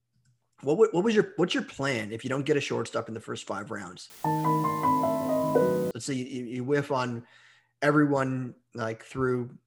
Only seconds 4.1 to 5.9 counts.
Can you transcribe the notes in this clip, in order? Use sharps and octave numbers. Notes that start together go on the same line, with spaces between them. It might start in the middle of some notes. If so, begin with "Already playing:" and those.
D#3 A5
D#3 B5
D#3 C6
C4 B5
C4 E5
C4
D#5
D#3
B4
F#3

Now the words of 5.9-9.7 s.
Let's say you, you whiff on everyone like through